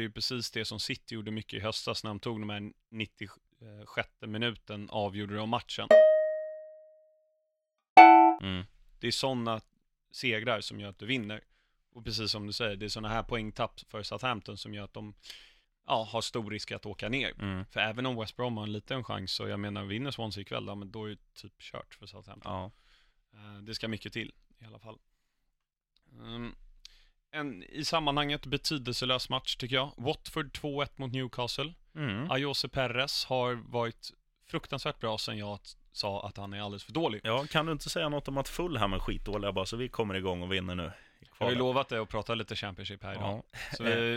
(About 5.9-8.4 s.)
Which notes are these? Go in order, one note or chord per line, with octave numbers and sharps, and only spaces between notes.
D#5
E4 F#5 A5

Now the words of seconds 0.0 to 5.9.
ju precis det som City gjorde mycket i höstas när de tog de här 96 minuten, avgjorde de matchen.